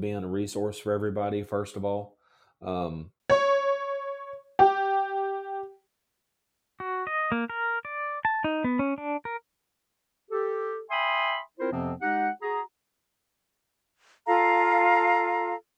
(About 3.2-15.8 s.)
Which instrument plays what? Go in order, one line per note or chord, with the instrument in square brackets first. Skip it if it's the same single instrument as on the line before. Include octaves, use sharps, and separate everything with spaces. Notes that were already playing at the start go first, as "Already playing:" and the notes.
[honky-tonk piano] C#5
G4
[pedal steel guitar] F#4
D#5
A#3
A#4
D5
A5
D#4
B3
C#4
D4
A#4
[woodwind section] G4 A4
E5 G5 G#5 B5 C6 D#6
C4 E4 F4 A#4 C5
F2 C3 F3 B3 C4
G#3 D#4 G4 F#5
F#4 G#4 A#5
[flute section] F4 A4 F5 A#5